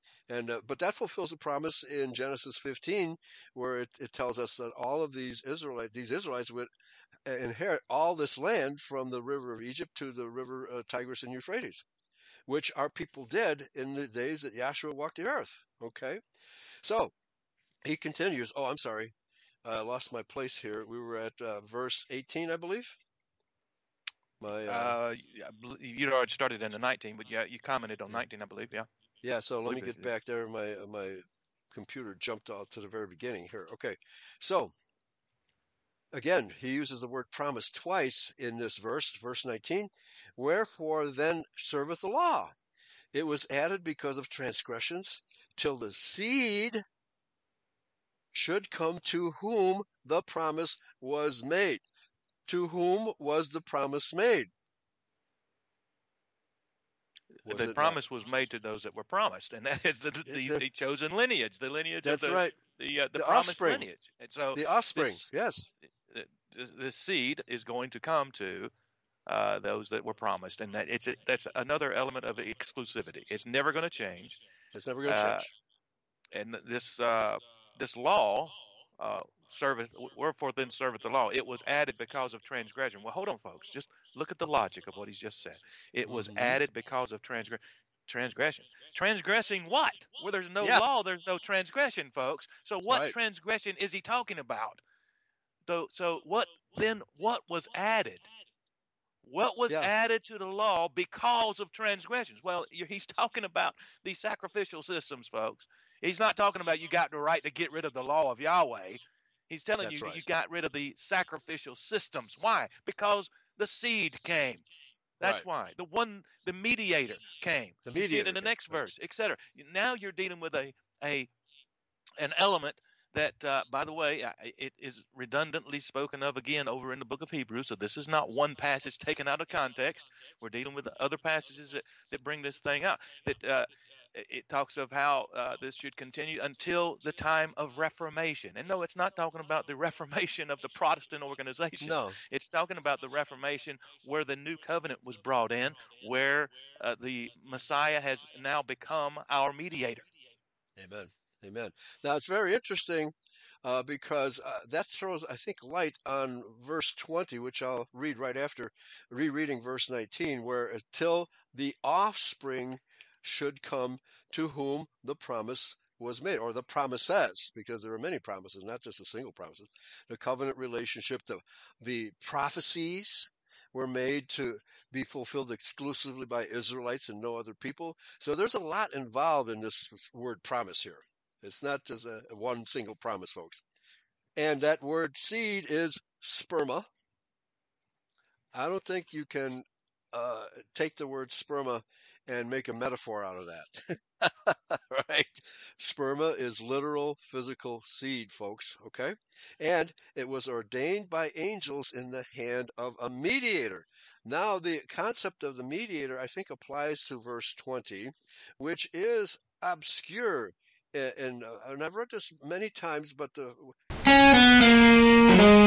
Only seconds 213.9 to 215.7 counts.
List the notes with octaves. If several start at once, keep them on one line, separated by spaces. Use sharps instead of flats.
C#4
B3
A#3
F#3
G#3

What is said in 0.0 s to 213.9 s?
And uh, but that fulfills a promise in Genesis 15, where it, it tells us that all of these Israelites, these Israelites would inherit all this land from the river of Egypt to the river uh, Tigris and Euphrates, which our people did in the days that Yahshua walked the earth. Okay, so he continues. Oh, I'm sorry, I lost my place here. We were at uh, verse 18, I believe. My, uh, uh, you'd already started in the 19, but yeah, you commented on 19, I believe. Yeah. Yeah. So let me get back there. My my computer jumped out to the very beginning here. Okay. So again, he uses the word promise twice in this verse, verse 19. Wherefore then serveth the law? It was added because of transgressions, till the seed should come to whom the promise was made to whom was the promise made? Was the promise not? was made to those that were promised, and that is the, the, the chosen lineage, the lineage. That's of the, right. The uh, the, the offspring. lineage. And so the offspring. This, yes. The, seed is going to come to uh, those that were promised, and that it's a, that's another element of exclusivity. It's never going to change. It's never going to uh, change. And this uh, this law uh, serveth, wherefore then serveth the law? It was added because of transgression. Well, hold on, folks. Just look at the logic of what he's just said. It was Mhm. added because of transgression. Transgression. Transgressing what? Where there's no Yeah. law, there's no transgression, folks. So what Right. transgression is he talking about? So, so what then? What was added? What was Yeah. added to the law because of transgressions? Well, he's talking about these sacrificial systems, folks. He's not talking about you got the right to get rid of the law of Yahweh. He's telling That's you right. you got rid of the sacrificial systems. Why? Because the seed came. That's Right. why. The one, the mediator came. The You see it in the next verse, etc. Now you're dealing with a a an element that, uh, by the way, it is redundantly spoken of again over in the book of Hebrews. So this is not one passage taken out of context. We're dealing with other passages that, that bring this thing out. That uh, it it talks of how uh, this should continue until the time of Reformation. And no, it's not talking about the Reformation of the Protestant organization. No. It's talking about the Reformation where the new covenant was brought in, where uh, the Messiah has now become our mediator. Amen. Amen. Now it's very interesting uh, because uh, that throws, I think, light on verse 20, which I'll read right after rereading verse 19, where until the offspring should come to whom the promise was made, or the promises, because there are many promises, not just a single promise. The covenant relationship, the the prophecies were made to be fulfilled exclusively by Israelites and no other people. So there's a lot involved in this word promise here. It's not just a one single promise, folks. And that word seed is sperma. I don't think you can uh, take the word sperma and make a metaphor out of that. right? Sperma is literal physical seed, folks. Okay? And it was ordained by angels in the hand of a mediator. Now, the concept of the mediator, I think, applies to verse 20, which is obscure. And, uh, and I've read this many times, but the